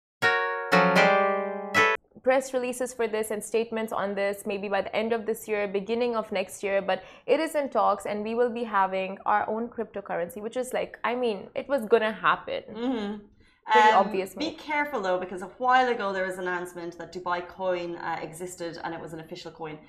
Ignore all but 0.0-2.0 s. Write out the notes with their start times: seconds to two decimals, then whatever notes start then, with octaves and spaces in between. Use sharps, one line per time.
0.22 F#4 A#4 C#5
0.72 F3 F#3 C#4 F#4 A4
0.96 G3 G#3 G4 C5 D5
1.74 A4 B4 C#5 E5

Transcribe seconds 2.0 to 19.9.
press releases for this and statements on this maybe by the end of this year, beginning of next year. But it is in talks, and we will be having our own cryptocurrency, which is like, I mean, it was gonna happen. Mm-hmm. Pretty obvious, Be careful though, because a while ago there was an announcement that Dubai Coin uh, existed and it was an official coin.